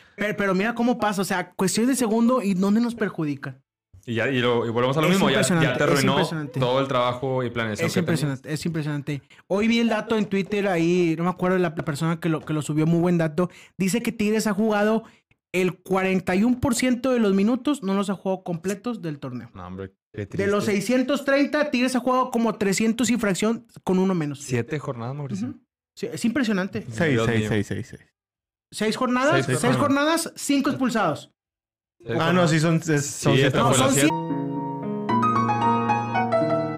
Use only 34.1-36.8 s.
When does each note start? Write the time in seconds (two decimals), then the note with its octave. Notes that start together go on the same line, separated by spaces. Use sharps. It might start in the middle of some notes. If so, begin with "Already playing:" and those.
Already playing: E3 A#5
34.30 C#3
34.56 C#3
34.82 G#3
35.09 A#2 B5
35.22 D#6
35.35 A#2 C#6
35.49 G#5
35.61 A#3 A#5
35.88 A#2 G#5
36.15 A#3 F#5
36.32 E5
36.41 D#3
36.50 E5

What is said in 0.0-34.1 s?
Pero, pero mira cómo pasa, o sea, cuestión de segundo y dónde nos perjudica. Y ya y, lo- y volvemos a lo Es mismo. Ya, ya te arruinó todo el trabajo y planeación. Es que tenías. impresionante, es impresionante. Hoy vi el dato en Twitter ahí, no me acuerdo de la persona que lo, que lo subió, muy buen dato. Dice que Tigres ha jugado el 41% de los minutos, no los ha jugado completos del torneo. No, hombre, qué De los 630, Tigres ha jugado como 300 y fracción con uno menos. Siete jornadas, Mauricio. Sí, es impresionante. Seis, seis, seis, seis, seis. Seis jornadas, Seis jornadas, cinco expulsados. Ah, no, sí, son, es- son Sí, siete No, son siete.